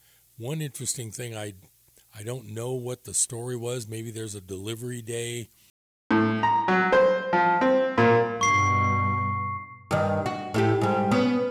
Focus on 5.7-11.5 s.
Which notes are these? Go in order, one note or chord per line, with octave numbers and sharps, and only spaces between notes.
A2
A#5
F#3
C5
F3
C4
A#2
G2 B2 C#6 C7
G2 D#3
F#4
A2 E4 G4
G#2 G3
B3 C#4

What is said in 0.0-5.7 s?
one interesting thing I I don't know what the story was. Maybe there's a delivery day